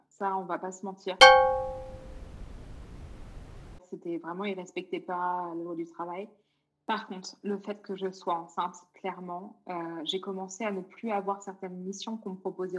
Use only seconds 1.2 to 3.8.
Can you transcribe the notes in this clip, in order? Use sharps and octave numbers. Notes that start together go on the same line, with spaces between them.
C5 G5 G#5 C#6 G6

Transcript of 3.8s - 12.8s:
c'était vraiment, ils respectaient pas le du travail. Par contre, le fait que je sois enceinte, clairement, euh, j'ai commencé à ne plus avoir certaines missions qu'on me proposait